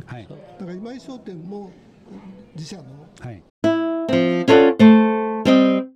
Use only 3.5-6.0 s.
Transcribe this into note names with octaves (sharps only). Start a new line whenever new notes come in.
E4
F3 C4
C#4 F4 A4 A#4 D5 F#5
A3 C5
G3 C4 D#5